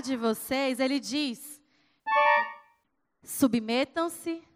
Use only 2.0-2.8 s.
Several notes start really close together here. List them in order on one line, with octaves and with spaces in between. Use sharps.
A5 C#6 D5 D6 A#5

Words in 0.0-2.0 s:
de vocês, ele diz,